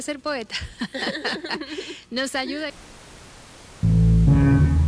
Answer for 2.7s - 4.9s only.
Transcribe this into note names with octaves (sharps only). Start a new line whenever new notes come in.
A1
D1 C#3
D#2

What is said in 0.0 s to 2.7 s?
ser poeta. Nos ayuda,